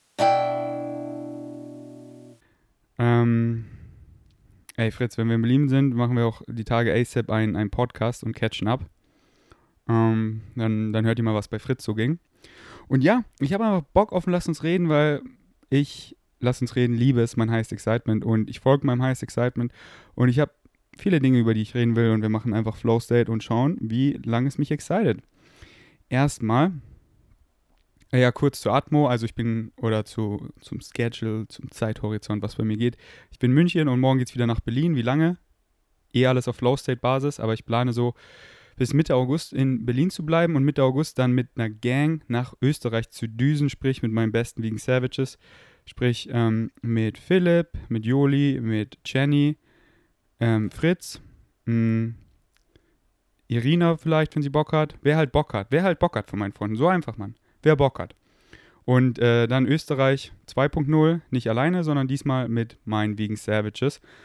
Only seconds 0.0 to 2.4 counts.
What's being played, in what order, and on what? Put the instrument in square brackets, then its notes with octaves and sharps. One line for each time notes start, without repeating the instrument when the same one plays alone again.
[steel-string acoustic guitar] B2 D4 E4 G5